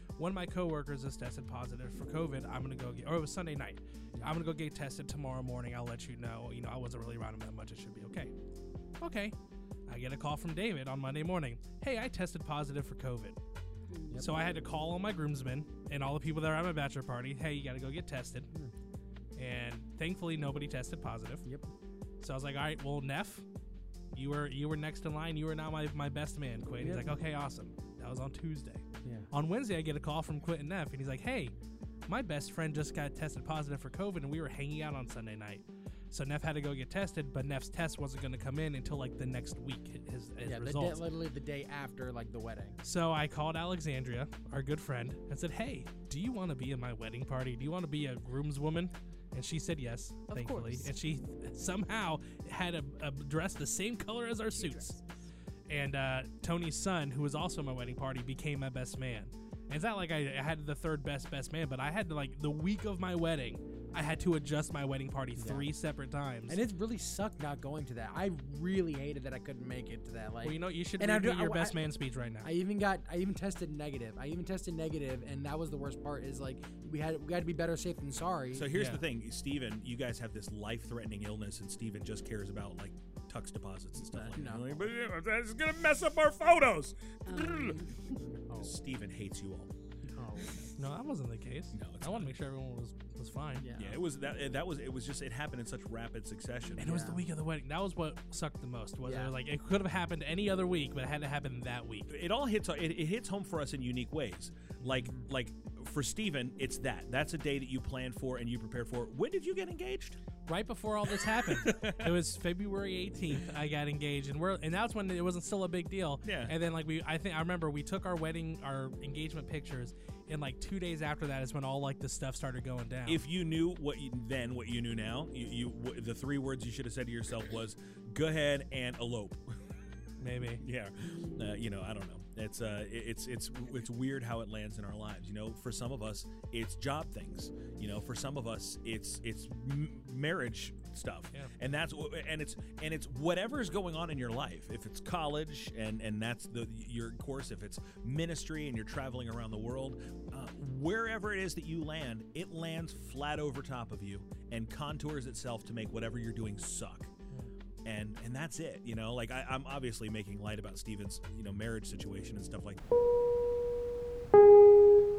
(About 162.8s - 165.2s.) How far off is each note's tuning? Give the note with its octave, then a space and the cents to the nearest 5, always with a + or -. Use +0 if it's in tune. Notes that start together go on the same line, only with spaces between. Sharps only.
B4 -45
G#4 -20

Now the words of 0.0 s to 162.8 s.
one of my coworkers has tested positive for COVID. I'm going to go get, or it was Sunday night. I'm going to go get tested tomorrow morning. I'll let you know. You know, I wasn't really around him that much. It should be okay. Okay. I get a call from David on Monday morning. Hey, I tested positive for COVID. So I had to call all my groomsmen and all the people that are at my bachelor party. Hey, you got to go get tested. Hmm. And thankfully, nobody tested positive. Yep. So I was like, all right, well, Neff, you were you were next in line. You are now my, my best man, Quinn. He's like, okay, awesome. That was on Tuesday. Yeah. On Wednesday, I get a call from Quentin Neff, and he's like, hey, my best friend just got tested positive for COVID, and we were hanging out on Sunday night. So Neff had to go get tested, but Neff's test wasn't going to come in until like the next week. His, his yeah, the results. day, literally the day after like the wedding. So I called Alexandria, our good friend, and said, "Hey, do you want to be in my wedding party? Do you want to be a groomswoman?" And she said yes, thankfully. course. And she somehow had a, a dress the same color as our suits. and uh, Tony's son, who was also my wedding party, became my best man. And it's not like I, I had the third best best man, but I had to like the week of my wedding, I had to adjust my wedding party three separate times. And it really sucked not going to that. I really hated that I couldn't make it to that. Like, well, you know, you should and read I me do- your I- best I- man speech right now. I even got, I even tested negative. I even tested negative, and that was the worst part. Is like we had, we got to be better safe than sorry. So here's the thing, Steven, you guys have this life-threatening illness, and Steven just cares about like tux deposits and stuff like that. Like, But uh, that's gonna mess up our photos. Steven hates you all. no, that wasn't the case. No, I want to make sure everyone was was fine. Yeah, yeah, it was that. That was. It was just. It happened in such rapid succession. And it was the week of the wedding. That was what sucked the most. Was Yeah. it like it could have happened any other week, but it had to happen that week. it all hits it, it hits home for us in unique ways. Like like for Steven, it's that. That's a day that you planned for and you prepared for. When did you get engaged? Right before all this happened, it was February 18th. I got engaged, and we're and that's when it wasn't still a big deal. Yeah. And then like we, I think I remember we took our wedding, our engagement pictures, and like two days after that is when all like the stuff started going down. If you knew what you, then what you knew now, you, you w- the three words you should have said to yourself was "go ahead and elope." Maybe. yeah. Uh, you know, I don't know. It's uh, it's it's it's weird how it lands in our lives. You know, for some of us, it's job things. You know, for some of us, it's it's m- marriage stuff. Yeah. And that's and it's and it's whatever's going on in your life. If it's college and and that's the your course. If it's ministry and you're traveling around the world, uh, wherever it is that you land, it lands flat over top of you and contours itself to make whatever you're doing suck and and that's it you know? Like I, i'm obviously making light about steven's you know marriage situation and stuff like